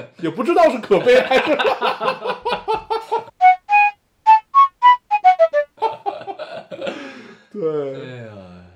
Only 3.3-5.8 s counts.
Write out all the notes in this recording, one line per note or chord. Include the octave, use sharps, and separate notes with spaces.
F#5
G#5
A5
C#6
B5
G#5
F#5
E5
D5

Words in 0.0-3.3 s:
也不知道是可悲还是。